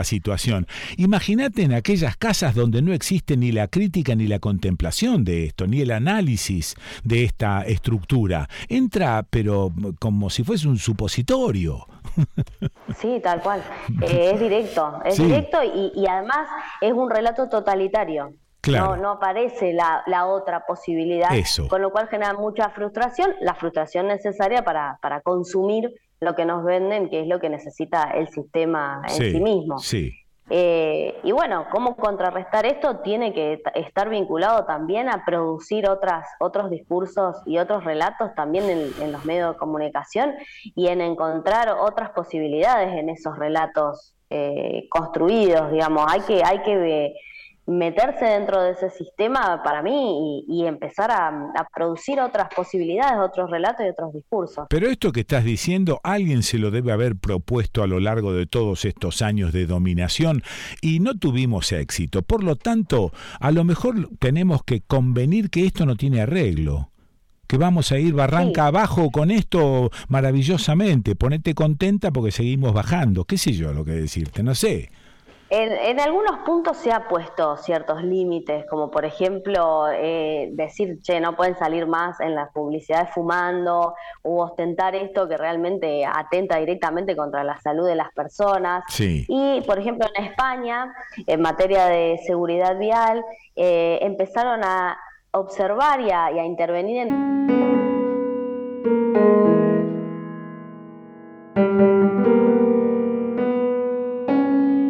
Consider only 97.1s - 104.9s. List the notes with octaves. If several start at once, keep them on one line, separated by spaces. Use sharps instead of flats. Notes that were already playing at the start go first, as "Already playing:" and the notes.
Already playing: C#4
B3
C#4
B3
A#3
G#3
E3
G3
G3
G3
B3
A#3
B3
B3
C#4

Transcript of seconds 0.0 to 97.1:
situación. Imagínate en aquellas casas donde no existe ni la crítica ni la contemplación de esto, ni el análisis de esta estructura. Entra, pero como si fuese un supositorio. Sí, tal cual. Eh, es directo, es directo y, además es un relato totalitario. No, no aparece la, la otra posibilidad, con lo cual genera mucha frustración, la frustración necesaria para, para consumir lo que nos venden, que es lo que necesita el sistema en sí, mismo. Sí. Eh, y bueno, cómo contrarrestar esto tiene que estar vinculado también a producir otras, otros discursos y otros relatos también en, los medios de comunicación y en encontrar otras posibilidades en esos relatos eh, construidos, digamos. Hay que, hay que meterse dentro de ese sistema para mí y, empezar a, producir otras posibilidades, otros relatos y otros discursos. Pero esto que estás diciendo, alguien se lo debe haber propuesto a lo largo de todos estos años de dominación y no tuvimos éxito. Por lo tanto, a lo mejor tenemos que convenir que esto no tiene arreglo que vamos a ir barranca abajo con esto maravillosamente. Ponete contenta porque seguimos bajando. ¿Qué sé yo lo que decirte? No sé. En, algunos puntos se ha puesto ciertos límites, como por ejemplo eh, decir, che, no pueden salir más en las publicidades fumando o ostentar esto que realmente atenta directamente contra la salud de las personas. Y por ejemplo en España, en materia de seguridad vial, eh, empezaron a observar y a, intervenir en